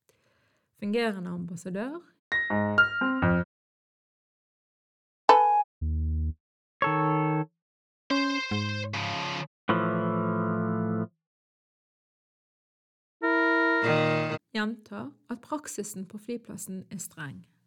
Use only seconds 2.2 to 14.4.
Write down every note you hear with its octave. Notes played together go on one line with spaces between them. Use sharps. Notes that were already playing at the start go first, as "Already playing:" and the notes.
A#6
G#2
F6
C4
F2
A4 B4 G#5
D#2
D#3 A4 C#5
C#4 C5 C6
G#2
C#3 F3
A2 E3 F3
E4 A#4
A#2 D#3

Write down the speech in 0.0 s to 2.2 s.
Fungerende ambassadør